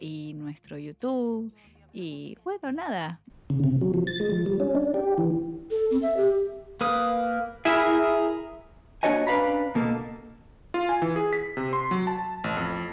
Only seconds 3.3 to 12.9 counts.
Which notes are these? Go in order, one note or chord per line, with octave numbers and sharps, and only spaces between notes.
C#3
C3
F#3
F3
A6
G#3
F3
G3
C#4
D4
G4
E3
A4
C4
E5
G4
A#3 B4 D#6
E4 G#4 A#4 E5
A#3 D4 F#4 C#5 D#5 G#5
C#4 D4 B4 F5 A#5 B5
B2 A#3 A4
F4
G#5
E3
G#4
B6
C3
C6
F#3
A5
A1
F2